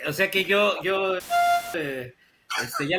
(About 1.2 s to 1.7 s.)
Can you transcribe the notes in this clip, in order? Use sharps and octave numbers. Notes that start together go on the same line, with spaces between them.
F5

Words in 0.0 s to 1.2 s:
o sea que yo, yo